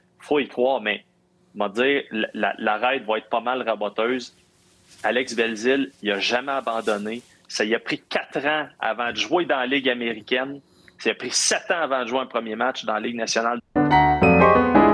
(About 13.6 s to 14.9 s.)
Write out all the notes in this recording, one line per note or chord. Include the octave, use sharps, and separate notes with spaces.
D3 B3 D4
D2 F#5 A#5 B6
F2 F#3 A4 D5 F5 D#7
G4 G#4 C5 D#5 C6 C#6
B3
A1 G#3 D4 E4 F4 G#4